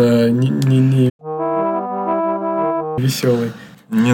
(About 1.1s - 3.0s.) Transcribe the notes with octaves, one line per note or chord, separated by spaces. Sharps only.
D#3
E4
G3
B3
G3
E4
G3
E4
D#3
D#3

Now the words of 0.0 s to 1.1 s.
на не, не, не